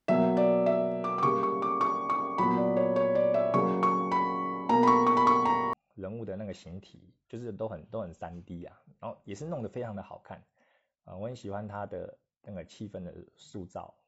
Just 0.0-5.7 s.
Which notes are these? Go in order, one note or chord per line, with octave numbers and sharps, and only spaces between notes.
B2 F#3 A#3 E5
D5
E5
D6
D6
C#3 G3 A#3 C#6
C#6
D6
C#6
C#6
A#2 F#3 B3 B5
D5
C#5
C#5
D5
E5
C#3 F#3 A#3 C#6
C#6
B5
B2 A#3 A#5
B5
C#6
C#6
B5
C#6
A#5